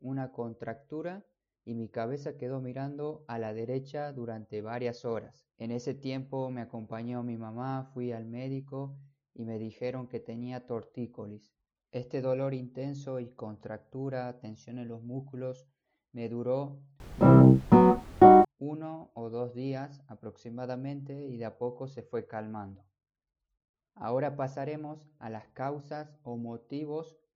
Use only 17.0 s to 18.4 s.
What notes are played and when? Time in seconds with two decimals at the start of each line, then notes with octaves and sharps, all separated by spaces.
17.20 C2 C3 E3 G3 C4
17.72 F#3 B3 F#4
18.21 G3 D#4 F#4